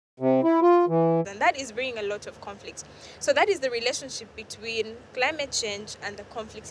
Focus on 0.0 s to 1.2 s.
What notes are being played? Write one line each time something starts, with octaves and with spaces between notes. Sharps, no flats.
C3
E4
F4
E3